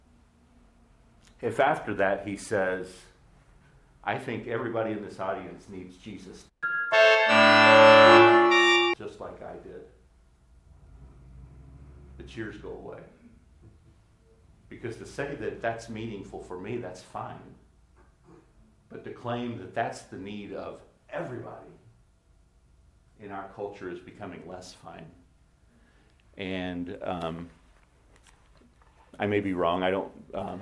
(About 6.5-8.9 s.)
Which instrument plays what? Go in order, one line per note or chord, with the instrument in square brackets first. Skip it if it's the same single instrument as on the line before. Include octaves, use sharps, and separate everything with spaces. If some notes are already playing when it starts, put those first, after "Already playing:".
[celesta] F6 G#6
[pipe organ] A4 C5 C#5 [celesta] E5
[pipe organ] A2 D4 E6
[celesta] C#5 A5
F4 G#5 C#6
[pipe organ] A#5 D6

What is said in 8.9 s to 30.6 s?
just like I did, the cheers go away. Because to say that that's meaningful for me, that's fine. But to claim that that's the need of everybody in our culture is becoming less fine. And um, I may be wrong. I don't. Um,